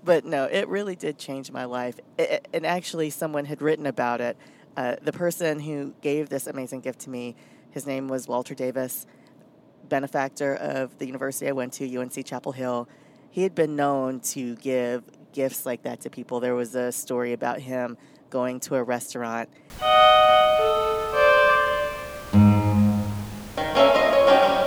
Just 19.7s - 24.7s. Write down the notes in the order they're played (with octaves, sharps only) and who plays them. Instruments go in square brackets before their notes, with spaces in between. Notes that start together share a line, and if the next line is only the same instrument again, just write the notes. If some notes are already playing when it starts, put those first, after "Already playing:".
[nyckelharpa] D#5 F#5
A4
C5 D5
[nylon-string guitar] G#2
[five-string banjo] D#3
A#3 C#4 A4 E5
F4 D#5
C#5
F#3 C#4 D#4 G4
G3 C#4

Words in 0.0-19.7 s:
But no, it really did change my life. It- and actually, someone had written about it. Uh, the person who gave this amazing gift to me, his name was Walter Davis, benefactor of the university I went to, UNC Chapel Hill. He had been known to give gifts like that to people. There was a story about him going to a restaurant